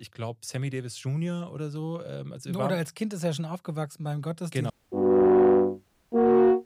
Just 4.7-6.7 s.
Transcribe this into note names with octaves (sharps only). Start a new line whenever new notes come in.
G2 B3 F#4
A#3 F#4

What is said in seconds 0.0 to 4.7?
Ich glaube, Sammy Davis Jr. oder so. Ähm, also oder als Kind ist er schon aufgewachsen beim Gottesdienst.